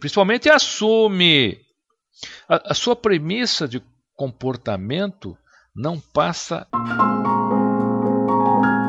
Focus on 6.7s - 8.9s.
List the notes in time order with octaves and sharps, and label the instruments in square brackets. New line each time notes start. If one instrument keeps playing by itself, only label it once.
[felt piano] A#2 C6 E6
F6
G#3 C4 C6 E6
A#2 A#5 C#6
G#3 C4
A#2
G#3 C4
A#2 A#5 C#6
G#5
G5 A#5
G#3 C4
F6 G#6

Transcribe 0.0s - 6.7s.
Principalmente assume. A, a sua premissa de comportamento não passa